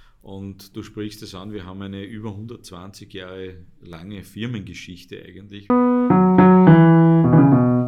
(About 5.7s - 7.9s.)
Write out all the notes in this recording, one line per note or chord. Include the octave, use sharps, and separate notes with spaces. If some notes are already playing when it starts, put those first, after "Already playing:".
Already playing: B3
F#3
F#3
E3
B2
E3
C#3
B2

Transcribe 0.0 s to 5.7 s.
Und du sprichst es an, wir haben eine über 120 Jahre lange Firmengeschichte eigentlich.